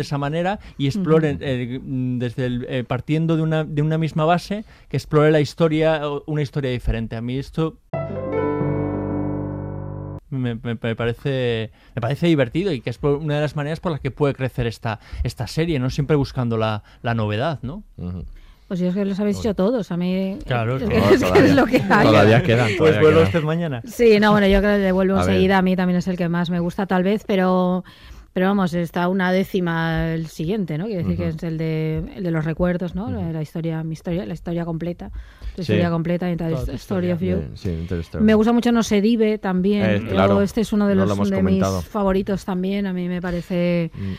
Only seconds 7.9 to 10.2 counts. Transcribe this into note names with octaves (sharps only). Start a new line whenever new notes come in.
G1 E5
G3
C5
D3
A4
B4
D3
G1
D3
G3
D3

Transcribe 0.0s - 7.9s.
esa manera y exploren, eh, mm, desde el, eh, partiendo de una, de una misma base, que explore la historia, una historia diferente. A mí esto